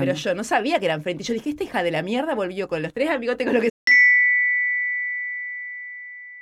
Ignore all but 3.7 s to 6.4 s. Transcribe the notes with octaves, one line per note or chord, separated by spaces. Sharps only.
B6 C#7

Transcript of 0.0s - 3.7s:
pero yo no sabía que era enfrente. Yo dije, esta hija de la mierda volvió con los tres amigotes con lo que